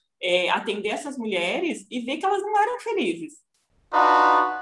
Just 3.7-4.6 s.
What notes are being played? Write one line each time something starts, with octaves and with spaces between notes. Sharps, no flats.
D4 D#4 F4 F#4 B4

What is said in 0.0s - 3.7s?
é, atender essas mulheres e ver que elas não eram felizes.